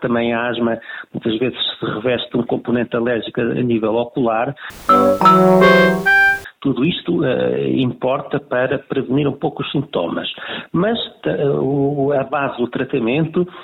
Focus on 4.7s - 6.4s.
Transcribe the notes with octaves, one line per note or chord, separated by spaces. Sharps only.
G2 B3 C#5 E6
E3 F#3 A#5 E6
G4 C5
G5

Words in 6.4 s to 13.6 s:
tudo isto uh, importa para prevenir um pouco os sintomas. Mas uh, a base do tratamento